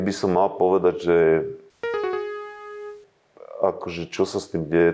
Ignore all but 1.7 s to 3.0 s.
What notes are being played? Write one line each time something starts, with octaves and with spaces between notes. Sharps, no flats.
A#4
G#4
F#4
G#4